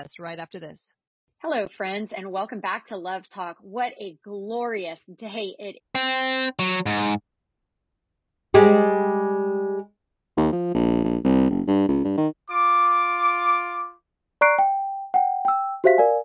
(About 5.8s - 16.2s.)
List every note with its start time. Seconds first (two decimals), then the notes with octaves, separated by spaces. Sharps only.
5.95 C4
6.59 F#3
6.86 G#2
8.54 G3 G#3
10.37 D#2
10.52 F3
10.74 A#1
11.04 A#1
11.24 C2
11.50 F#1
11.67 G2
11.88 C#2
12.04 G2
12.17 D#3
12.50 F4 D6
14.41 D5 A#5 C#6 F#6 C7 D7
14.58 G5
15.14 F#5 G5
15.45 G5 E6
15.84 F#4 G4 C5 E5 F5 B6
15.98 A#4 D5 F5 G#5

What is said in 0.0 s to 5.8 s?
us right after this. Hello friends and welcome back to Love Talk. What a glorious day it